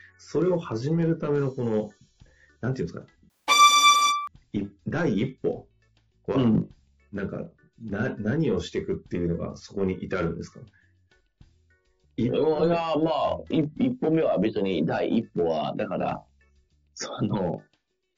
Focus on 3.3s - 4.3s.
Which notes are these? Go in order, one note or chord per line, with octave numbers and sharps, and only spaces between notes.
D6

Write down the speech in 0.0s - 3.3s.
それを始めるためのこの、なんていうんですか、